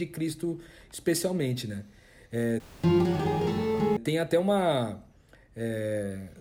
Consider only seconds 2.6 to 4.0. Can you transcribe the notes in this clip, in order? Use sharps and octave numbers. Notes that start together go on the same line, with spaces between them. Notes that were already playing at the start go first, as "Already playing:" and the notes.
G2 F3 F4
G4
F#3 F#4
D#3 G#3 G4
G#3 G#4
A#4
G2 A3 A4
D#3 G#3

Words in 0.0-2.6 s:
de Cristo especialmente, né? É,